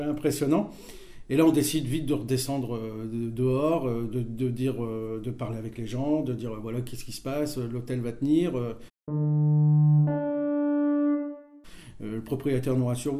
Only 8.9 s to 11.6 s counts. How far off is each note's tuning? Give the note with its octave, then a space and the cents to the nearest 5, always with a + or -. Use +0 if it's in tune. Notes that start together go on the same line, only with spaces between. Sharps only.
D3 +40
D4 -15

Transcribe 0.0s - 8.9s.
impressionnant. Et là, on décide vite de redescendre euh, dehors, euh, de, dire, de parler avec les gens, de dire voilà qu'est-ce qui se passe, l'hôtel va tenir.